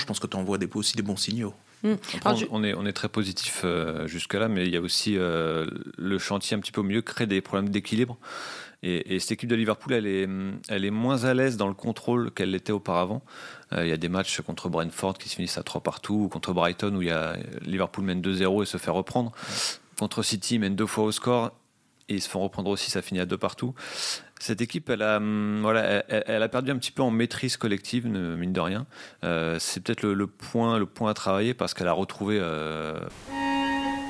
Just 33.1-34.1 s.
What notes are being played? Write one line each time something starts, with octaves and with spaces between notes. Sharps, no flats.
C#4 A#5